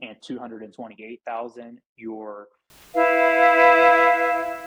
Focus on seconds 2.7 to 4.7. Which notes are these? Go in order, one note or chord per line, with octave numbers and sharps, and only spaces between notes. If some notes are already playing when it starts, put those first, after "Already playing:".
E4 B4 F5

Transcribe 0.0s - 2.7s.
and 228,000, your